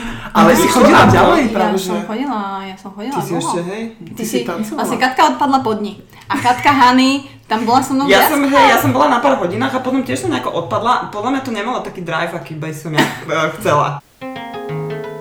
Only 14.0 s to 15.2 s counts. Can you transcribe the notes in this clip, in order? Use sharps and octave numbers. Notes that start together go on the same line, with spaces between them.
C4
A#3
G#4
D#3
A3
B4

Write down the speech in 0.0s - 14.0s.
Ale si chodila ďalej práve, ja som chodila, ja som chodila Ty si dlho. ešte, hej? Ty Ty si, tancovala? vlastne Katka odpadla pod ní. A Katka Hany, tam bola so mnou Ja viac som, hej, ja som bola na pár hodinách a potom tiež som nejako odpadla. Podľa mňa to nemalo taký drive, aký by som ja eh, chcela.